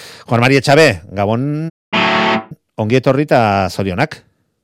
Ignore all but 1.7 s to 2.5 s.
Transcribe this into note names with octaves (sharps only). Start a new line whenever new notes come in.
A2 F#3